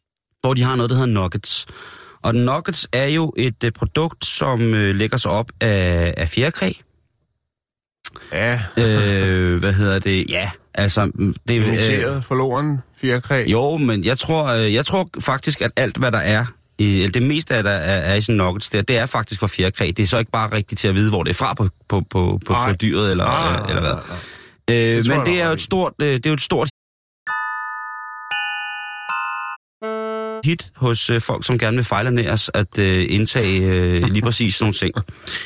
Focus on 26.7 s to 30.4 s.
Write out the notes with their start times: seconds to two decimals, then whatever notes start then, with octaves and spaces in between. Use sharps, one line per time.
27.27 A5 B5 D#6 F#6 A6
28.31 G#5 F#6 A6 D#7 F7 F#7
29.09 A#5 C6 D#6 F6 F#6 E7
29.83 A3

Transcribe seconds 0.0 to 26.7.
hvor de har noget, der hedder nuggets. Og nuggets er jo et øh, produkt, som øh, lægger sig op af, af fjerkræ. Ja, øh, hvad hedder det? Ja, altså... mm, Det, øh, imiteret forloren fjerkræ. jo, men jeg tror, øh, jeg tror faktisk, at alt, hvad der er, i, eller det meste af der er, er i sådan nuggets der, det er faktisk fra fjerkræ. Det er så ikke bare rigtigt til at vide, hvor det er fra på, på, på, på, på dyret, eller, Nej, eller hvad. nej, nej. Øh, tror men jeg, det er, jo et stort, øh, det er jo et stort